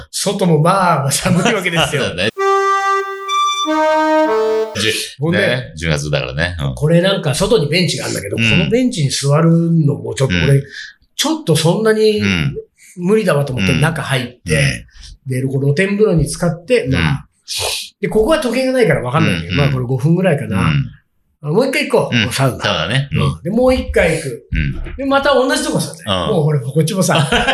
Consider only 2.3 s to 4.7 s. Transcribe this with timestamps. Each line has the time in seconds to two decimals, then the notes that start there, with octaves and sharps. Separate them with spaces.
2.39 G4
3.28 D6
3.67 D#4
4.26 A3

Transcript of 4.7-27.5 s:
じゅほんで、ね。10月だからね。うんこれなんか外にベンチがあるんだけど、うんこのベンチに座るのもちょっと俺、うんちょっとそんなにうん。無理だわと思ってうん中入って、で、露天風呂に使って、まあ、で、ここは時計がないからわかんないんだけど、うんまあこれ5分ぐらいかな。もう一回行こう、うんサウそうナ。だね。うん。うんで、もう一回行く。うん。で、また同じとこさ、うんもうほら、こっちもさ、